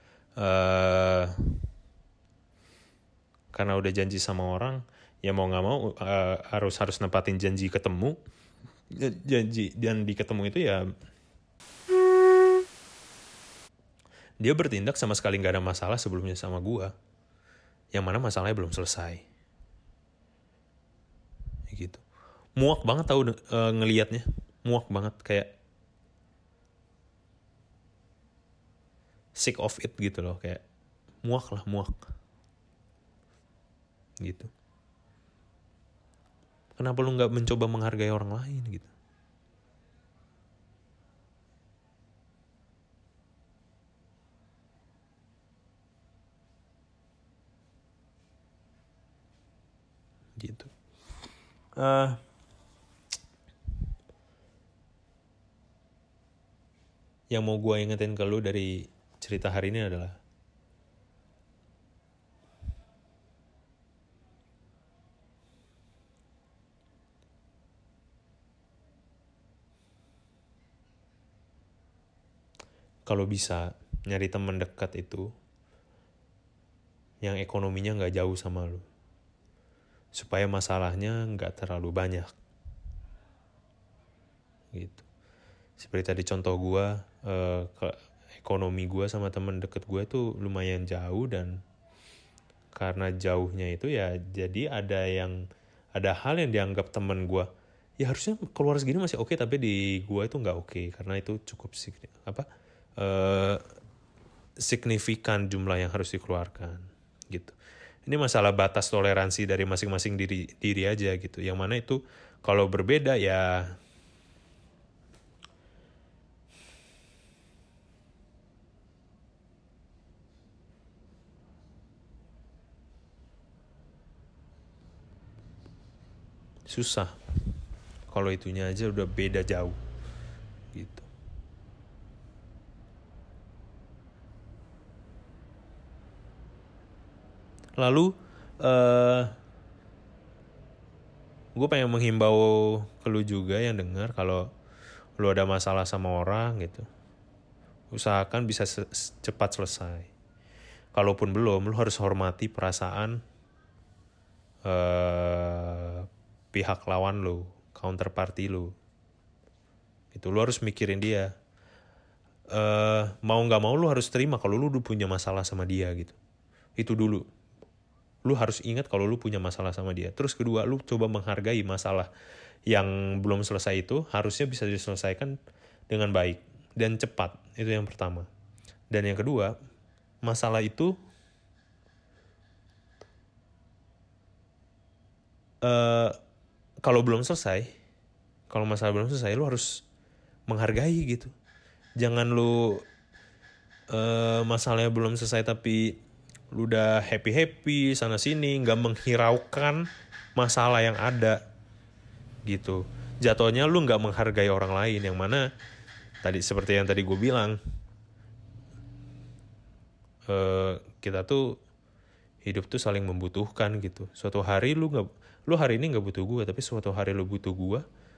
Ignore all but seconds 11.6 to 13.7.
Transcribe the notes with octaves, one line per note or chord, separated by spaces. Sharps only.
F#4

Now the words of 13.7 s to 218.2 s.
dia bertindak sama sekali nggak ada masalah sebelumnya sama gua. Yang mana masalahnya belum selesai. Gitu. Muak banget tau uh, ngelihatnya muak banget kayak sick of it gitu loh kayak muak lah muak. Gitu. Kenapa lu nggak mencoba menghargai orang lain gitu gitu. Uh, yang mau gue ingetin ke lu dari cerita hari ini adalah kalau bisa nyari teman dekat itu yang ekonominya nggak jauh sama lu supaya masalahnya nggak terlalu banyak gitu seperti tadi contoh gue eh, ekonomi gue sama teman deket gue tuh lumayan jauh dan karena jauhnya itu ya jadi ada yang ada hal yang dianggap teman gue ya harusnya keluar segini masih oke okay, tapi di gue itu nggak oke okay, karena itu cukup apa uh, signifikan jumlah yang harus dikeluarkan gitu. Ini masalah batas toleransi dari masing-masing diri diri aja gitu. Yang mana itu kalau berbeda ya susah. Kalau itunya aja udah beda jauh gitu. Lalu uh, gue pengen menghimbau ke lu juga yang dengar kalau lu ada masalah sama orang gitu. Usahakan bisa cepat selesai. Kalaupun belum, lu harus hormati perasaan uh, pihak lawan lu, counterparty lu. Itu lu harus mikirin dia. Uh, mau nggak mau lu harus terima kalau lu udah punya masalah sama dia gitu. Itu dulu lu harus ingat kalau lu punya masalah sama dia. Terus kedua, lu coba menghargai masalah yang belum selesai itu harusnya bisa diselesaikan dengan baik dan cepat. Itu yang pertama. Dan yang kedua, masalah itu uh, kalau belum selesai, kalau masalah belum selesai, lu harus menghargai gitu. Jangan lu uh, masalahnya belum selesai tapi lu udah happy happy sana sini nggak menghiraukan masalah yang ada gitu. Jatuhnya lu nggak menghargai orang lain yang mana tadi seperti yang tadi gue bilang uh, kita tuh hidup tuh saling membutuhkan gitu. Suatu hari lu nggak lu hari ini nggak butuh gue tapi suatu hari lu butuh gue